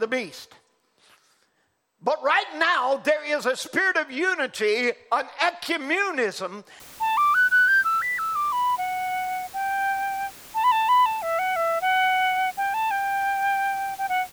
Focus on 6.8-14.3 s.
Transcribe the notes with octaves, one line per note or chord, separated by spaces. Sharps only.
A5
D6
F#6
F#6
G6
E6
B6
E6
D6
B5
F#5
G5
A5
B5
A5
B5
A5
E5
F#5
E5
F#5
G5
A5
G5
G5
F#5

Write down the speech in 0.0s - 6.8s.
the beast. But right now, there is a spirit of unity, an ecumenism